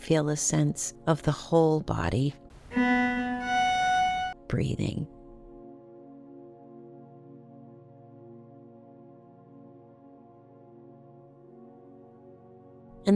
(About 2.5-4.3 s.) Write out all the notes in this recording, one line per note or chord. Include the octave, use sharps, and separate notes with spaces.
B3
F#5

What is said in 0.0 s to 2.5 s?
feel a sense of the whole body